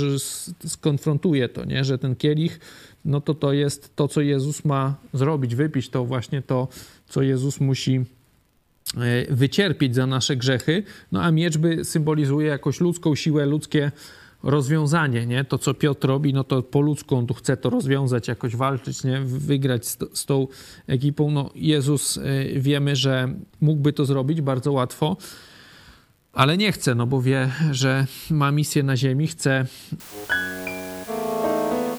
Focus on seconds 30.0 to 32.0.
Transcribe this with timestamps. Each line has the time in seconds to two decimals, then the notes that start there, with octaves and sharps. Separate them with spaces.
30.10 G#2
30.30 F#2 F#6 G#6
30.67 D7
31.07 E2 A3 A#3
31.44 D#4
31.71 B3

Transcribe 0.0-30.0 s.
skonfrontuje to, nie? Że ten kielich, no to to jest to, co Jezus ma zrobić, wypić to właśnie to, co Jezus musi e, wycierpieć za nasze grzechy, no a miecz by symbolizuje jakąś ludzką siłę, ludzkie rozwiązanie, nie? To, co Piotr robi, no to po ludzku on tu chce to rozwiązać, jakoś walczyć, nie? Wygrać z, z tą ekipą. No Jezus, e, wiemy, że mógłby to zrobić bardzo łatwo, ale nie chce, no bo wie, że ma misję na ziemi, chce